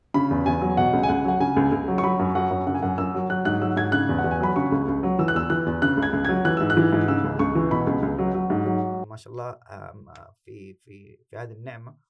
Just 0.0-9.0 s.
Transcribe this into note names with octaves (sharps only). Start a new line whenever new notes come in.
C#3 B5
E2
E2 G#5
F#3
B2 F#5
C#2
G#5
C#2 F#5
F#3 F#5
C#3 G#5
C#2
C#2
F#3
C#6
F#3 B5
F#2
F#3 F#5
F#2
C#3 F#5
G#5
F#2 F#5
F#2 E6
F#3
F#3 F#6
G#2 F#6
F#3 E6
G#2 G#6
C#3 F#6
E2
F#5
E2
G#5
F#3 B5
C#3 C#6
C#2
C#2
F#3
E3 E6
F#6
E2 E6
E3 F#6
E2
C#3 F#6
C#2
G#6
C#2
F#3 G#6
E3 F#6
G#2 E6
F#6
E3
G#2
C#3 E6
C#2
C#2 C#6
E3
B2 B5
C#2
C#2
F#3
F#3
G#2
F#3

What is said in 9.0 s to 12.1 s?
ما شاء الله في في في هذه النعمة